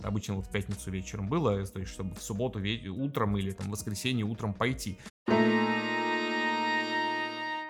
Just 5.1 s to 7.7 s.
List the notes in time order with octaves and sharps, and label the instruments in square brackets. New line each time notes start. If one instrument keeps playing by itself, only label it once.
[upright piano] A#2 A3 [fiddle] D#4 A#5